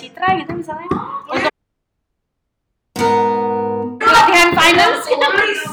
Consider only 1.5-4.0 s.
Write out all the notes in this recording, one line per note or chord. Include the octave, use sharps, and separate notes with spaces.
G#2 B2 B3 A#4